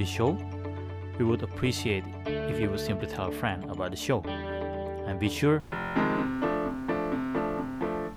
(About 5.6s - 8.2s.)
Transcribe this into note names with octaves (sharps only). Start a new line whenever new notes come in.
F1
F2 C3 D#3 G#3
C3
F3 A3 D4
C3
F3 A3 D4
C3
F3 A3 D4
C3
F3 A3 D4